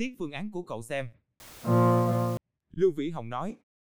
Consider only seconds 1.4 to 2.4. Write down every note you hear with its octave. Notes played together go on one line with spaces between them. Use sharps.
A#2 F3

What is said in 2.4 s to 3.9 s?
Lưu Vĩ Hồng nói,